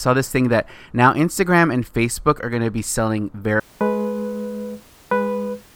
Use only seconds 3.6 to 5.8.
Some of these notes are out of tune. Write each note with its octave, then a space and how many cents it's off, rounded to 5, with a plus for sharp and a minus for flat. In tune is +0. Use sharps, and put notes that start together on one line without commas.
G#3 +20 B4 +0
G#3 -20 B4 +0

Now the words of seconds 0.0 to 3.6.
saw this thing that now Instagram and Facebook are going to be selling